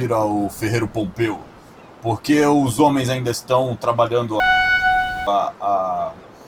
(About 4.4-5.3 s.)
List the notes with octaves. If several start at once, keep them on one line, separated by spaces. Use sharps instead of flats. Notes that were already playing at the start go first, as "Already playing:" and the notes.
Already playing: F#5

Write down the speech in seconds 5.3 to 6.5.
a, a,